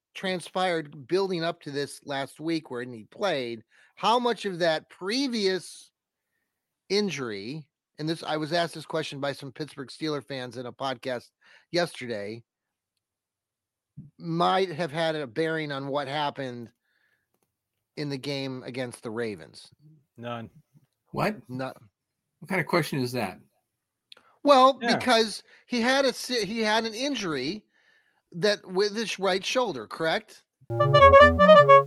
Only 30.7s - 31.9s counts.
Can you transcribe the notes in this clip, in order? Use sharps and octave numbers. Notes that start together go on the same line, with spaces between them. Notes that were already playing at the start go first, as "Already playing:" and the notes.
Already playing: A#2
C#3 D5
D5
E2 C#5
C#5
E2 D5
F#3 D5
D#5
D5
C#3
C#5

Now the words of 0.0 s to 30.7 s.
transpired building up to this last week where he played, how much of that previous injury, and this I was asked this question by some Pittsburgh Steeler fans in a podcast yesterday, might have had a bearing on what happened in the game against the Ravens. None. What? Not What kind of question is that? well, Yeah. because he had a he had an injury that with his right shoulder, correct?